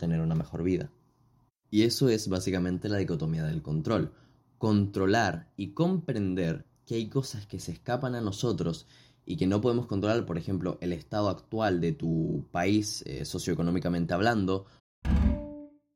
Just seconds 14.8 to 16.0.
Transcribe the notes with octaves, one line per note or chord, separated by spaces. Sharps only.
E3
A3
A#3
D4